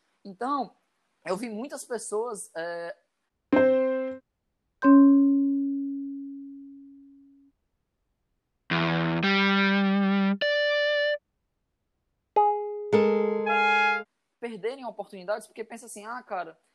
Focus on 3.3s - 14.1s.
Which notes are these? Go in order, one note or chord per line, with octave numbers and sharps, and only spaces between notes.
C4 C5
C#4 C#5 C6 G6
E2
G3
D5
G#4
G#3 A4 A#4
F5 G#5